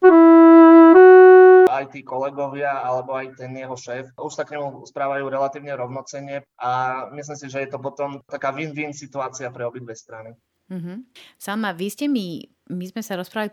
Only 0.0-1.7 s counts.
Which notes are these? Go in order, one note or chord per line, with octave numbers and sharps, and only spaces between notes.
F#4
E4
F#4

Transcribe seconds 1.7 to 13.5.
aj tí kolegovia alebo aj ten jeho šéf už sa k nemu správajú relatívne rovnocene a myslím si, že je to potom taká win-win situácia pre obidve strany. Mm-hmm. Salma, vy ste mi, my sme sa rozprávali